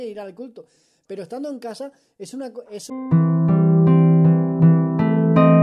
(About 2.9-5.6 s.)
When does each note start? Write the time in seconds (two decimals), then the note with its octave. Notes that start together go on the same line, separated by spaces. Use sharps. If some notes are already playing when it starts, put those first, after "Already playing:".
Already playing: C4 C5
3.11 E3
3.48 G3
3.87 C4
4.24 E3
4.62 E3
4.99 A3
5.36 C4 D#5